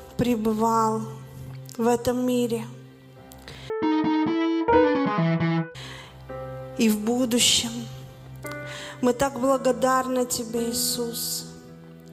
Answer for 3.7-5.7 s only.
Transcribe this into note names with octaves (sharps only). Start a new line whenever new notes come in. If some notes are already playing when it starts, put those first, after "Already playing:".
Already playing: A4
D#4
D#4
E4
A#4
D#4 B4
D4
C#4
G#3
E3
E3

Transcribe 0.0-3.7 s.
пребывал в этом мире.